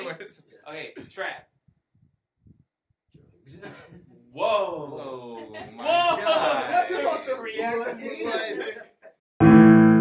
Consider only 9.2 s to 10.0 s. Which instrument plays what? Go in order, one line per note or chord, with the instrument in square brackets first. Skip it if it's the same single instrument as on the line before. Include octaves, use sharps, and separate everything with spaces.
[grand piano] A2 E3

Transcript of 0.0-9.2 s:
What? Okay, trap. Whoa. Whoa, my Whoa! God. That's supposed to react. What?